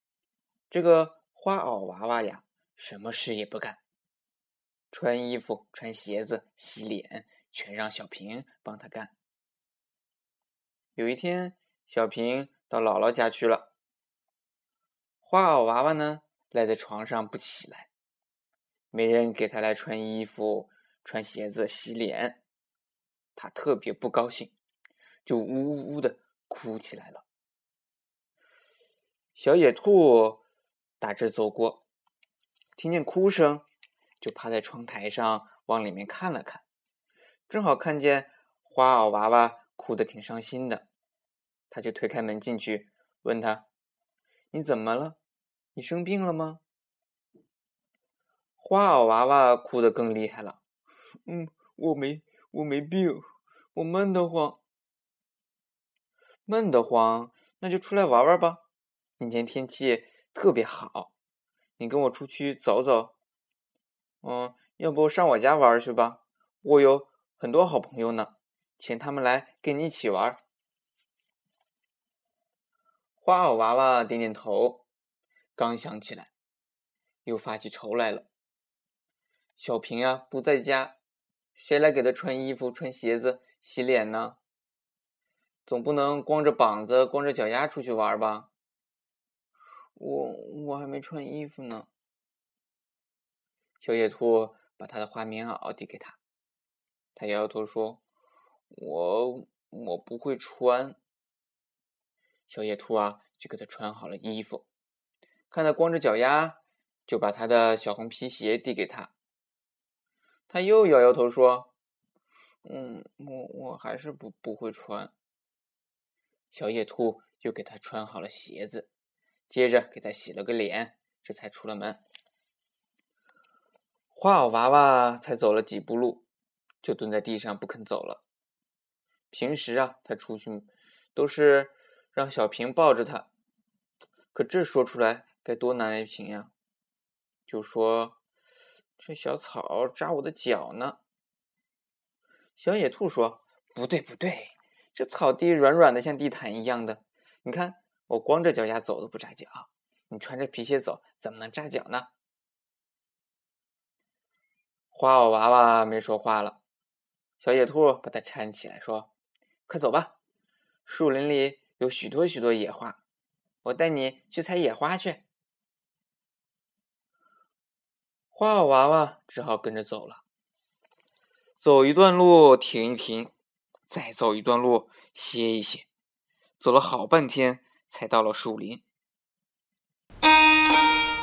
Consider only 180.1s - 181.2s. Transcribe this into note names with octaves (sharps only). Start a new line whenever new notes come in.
D#4
A#4